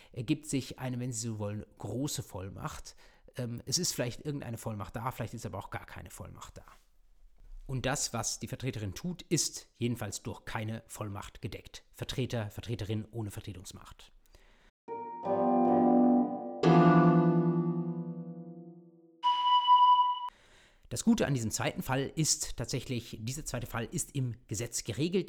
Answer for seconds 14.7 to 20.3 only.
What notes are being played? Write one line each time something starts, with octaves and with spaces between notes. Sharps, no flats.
A#4
F3 G3 B3
B2 D3
E3 F3 B3 D4
B5